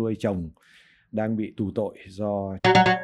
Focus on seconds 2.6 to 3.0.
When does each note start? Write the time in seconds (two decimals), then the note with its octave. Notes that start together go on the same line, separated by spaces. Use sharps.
2.65 F#3
2.75 F#3
2.86 F#3